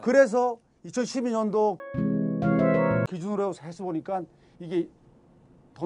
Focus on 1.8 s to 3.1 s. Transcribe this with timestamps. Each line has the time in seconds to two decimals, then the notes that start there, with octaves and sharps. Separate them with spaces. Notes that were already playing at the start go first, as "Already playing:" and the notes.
Already playing: C#5
1.94 C3 E3 G#3
2.42 C3 E3 G#3 C#5 F5
2.59 C5 E5
2.74 A#4 C#5
2.91 A#2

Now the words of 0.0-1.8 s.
그래서 2012년도